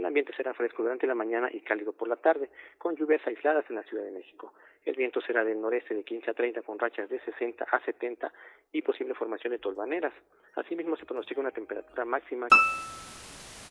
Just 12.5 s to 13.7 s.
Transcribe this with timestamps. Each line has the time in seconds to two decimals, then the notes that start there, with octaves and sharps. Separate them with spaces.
12.52 E6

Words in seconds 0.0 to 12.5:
ambiente será fresco durante la mañana y cálido por la tarde, con lluvias aisladas en la Ciudad de México. El viento será del noreste de 15 a 30 con rachas de 60 a 70 y posible formación de tolvaneras. Asimismo se pronostica una temperatura máxima